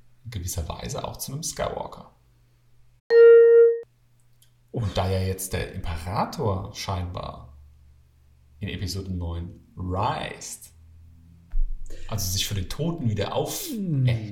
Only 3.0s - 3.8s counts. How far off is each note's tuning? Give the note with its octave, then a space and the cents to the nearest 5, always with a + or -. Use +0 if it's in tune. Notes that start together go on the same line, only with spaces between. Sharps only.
A#4 -5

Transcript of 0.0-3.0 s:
in gewisser Weise auch zu einem Skywalker.